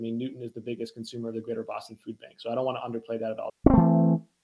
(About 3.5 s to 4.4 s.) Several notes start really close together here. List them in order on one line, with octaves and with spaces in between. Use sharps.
C#4 C4 A3 E3